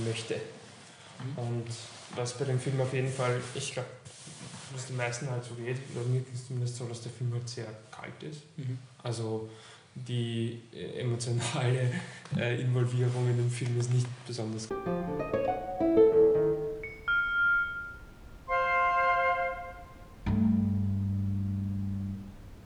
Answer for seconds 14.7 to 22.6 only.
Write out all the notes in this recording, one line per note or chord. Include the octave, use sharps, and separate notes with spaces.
G4
F3
D3
D#5
C#5
F#5
E4
A4
E2
D#3
C#7
F6
C5 F5 C6
G2 A3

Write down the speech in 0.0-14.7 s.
möchte. Und was bei dem Film auf jeden Fall, ich glaube, was den meisten halt so geht, oder mir ist zumindest so, dass der Film halt sehr kalt ist. Also die äh, emotionale äh, Involvierung in den Film ist nicht besonders